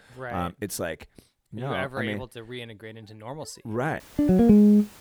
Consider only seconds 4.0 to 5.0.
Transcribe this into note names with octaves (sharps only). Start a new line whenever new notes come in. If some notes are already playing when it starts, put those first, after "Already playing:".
D4
F#3
A#3
G#3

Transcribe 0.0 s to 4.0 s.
right Um, it's like no, you ever I mean, able to reintegrate into normalcy Right.